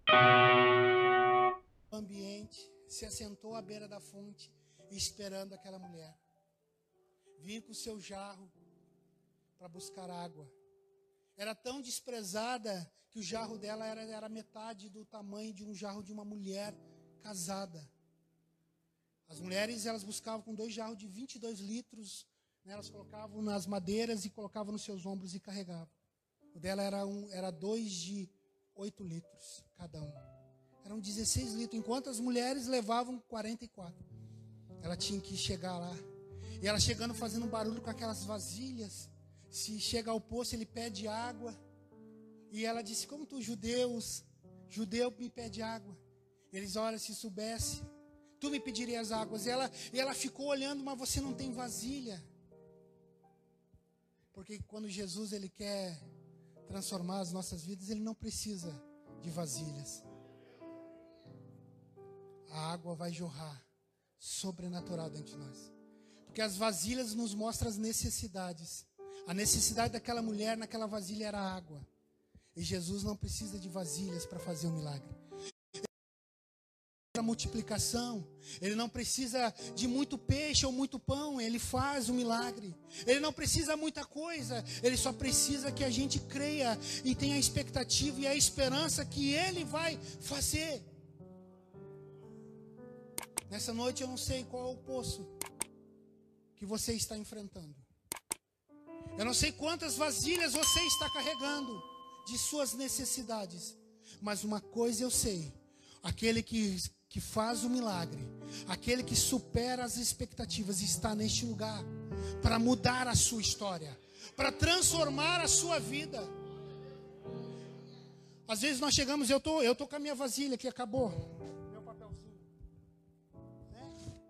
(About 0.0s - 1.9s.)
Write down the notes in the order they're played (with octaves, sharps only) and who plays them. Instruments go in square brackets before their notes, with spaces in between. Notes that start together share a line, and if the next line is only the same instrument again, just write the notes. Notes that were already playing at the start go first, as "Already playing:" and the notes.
[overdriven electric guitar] F#4 D#5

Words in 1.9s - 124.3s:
ambiente, se assentou à beira da fonte, esperando aquela mulher. Vir com o seu jarro para buscar água. Era tão desprezada que o jarro dela era, era metade do tamanho de um jarro de uma mulher casada. As mulheres, elas buscavam com dois jarros de 22 litros, né, elas colocavam nas madeiras e colocavam nos seus ombros e carregavam. O dela era, um, era dois de 8 litros cada um. Eram 16 litros, enquanto as mulheres levavam 44. Ela tinha que chegar lá. E ela chegando fazendo barulho com aquelas vasilhas. Se chega ao poço, ele pede água. E ela disse: Como tu, judeus, judeu me pede água. Eles, olha, se soubesse, tu me pedirias águas. E ela, e ela ficou olhando, mas você não tem vasilha. Porque quando Jesus ele quer transformar as nossas vidas, Ele não precisa de vasilhas. A água vai jorrar sobrenatural dentro de nós. Porque as vasilhas nos mostram as necessidades. A necessidade daquela mulher naquela vasilha era água. E Jesus não precisa de vasilhas para fazer um milagre a multiplicação. Ele não precisa de muito peixe ou muito pão, ele faz o um milagre. Ele não precisa muita coisa, ele só precisa que a gente creia e tenha a expectativa e a esperança que ele vai fazer. Nessa noite eu não sei qual é o poço que você está enfrentando. Eu não sei quantas vasilhas você está carregando de suas necessidades, mas uma coisa eu sei: aquele que que faz o milagre, aquele que supera as expectativas, está neste lugar para mudar a sua história, para transformar a sua vida. Às vezes nós chegamos, eu tô, eu tô com a minha vasilha que acabou.